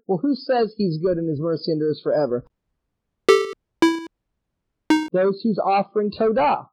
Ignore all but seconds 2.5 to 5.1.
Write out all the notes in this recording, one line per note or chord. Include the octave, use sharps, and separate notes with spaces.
G4 A4
E4
D#4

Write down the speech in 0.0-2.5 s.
Well, who says He's good and His mercy endures forever?